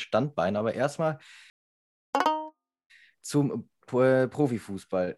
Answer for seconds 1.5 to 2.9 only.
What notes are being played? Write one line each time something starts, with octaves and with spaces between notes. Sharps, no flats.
C#4
F#4
D#4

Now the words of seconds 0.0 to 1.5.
Standbein, aber erstmal